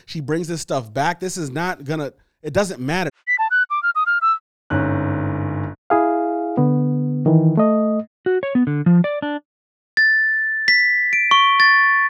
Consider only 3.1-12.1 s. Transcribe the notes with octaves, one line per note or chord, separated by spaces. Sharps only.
B6
A5
F#6
D6
F6
D#6
F6
E6
G1 G#2 C#4 F#6
E4 G#4 F5
D3 B3
D#3 E3
A3 D#5
F#4
C#5
B3
D3
F3
D5
D4
A6
B6
D7
C#6
A6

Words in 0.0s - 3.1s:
She brings this stuff back. This is not gonna. It doesn't matter.